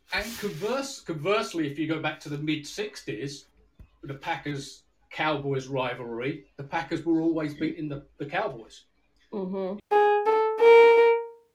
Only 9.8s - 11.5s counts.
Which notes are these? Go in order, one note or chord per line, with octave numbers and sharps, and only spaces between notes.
G#4
A4
A#4